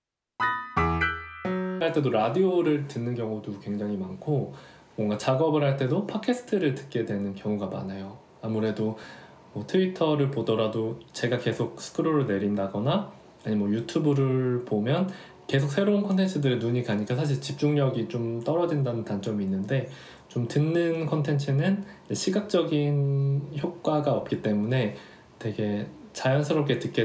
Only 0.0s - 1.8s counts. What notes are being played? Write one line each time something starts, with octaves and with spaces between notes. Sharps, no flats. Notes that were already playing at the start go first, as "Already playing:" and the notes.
B5 D#6 F#6 A6 A#6
E2 G#4 D6 E6 B6
E6 F#6 G6 B6 D7
F#3